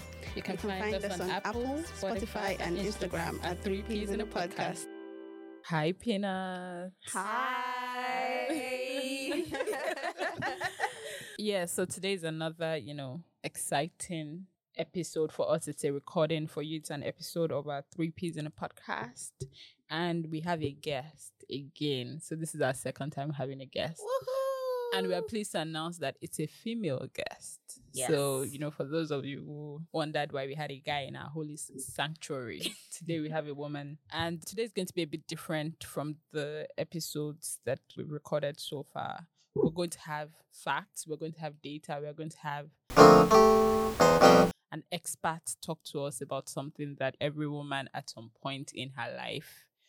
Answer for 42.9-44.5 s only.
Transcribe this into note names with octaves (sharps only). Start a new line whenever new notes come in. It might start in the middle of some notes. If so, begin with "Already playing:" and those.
D3 F3 A3 A#3 C4 D#4
A3 G4
E2 D#4 C5
F2 B2 G3 D#4 G4 G5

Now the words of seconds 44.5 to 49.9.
an expert talk to us about something that every woman at some point in her life